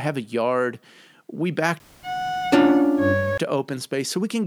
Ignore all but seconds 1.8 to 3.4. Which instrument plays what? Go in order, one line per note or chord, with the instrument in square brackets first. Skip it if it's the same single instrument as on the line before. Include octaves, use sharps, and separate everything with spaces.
[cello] F#5
[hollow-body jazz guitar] C#4 D4 F4
[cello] G2 C#5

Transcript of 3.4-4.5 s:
to open space so we can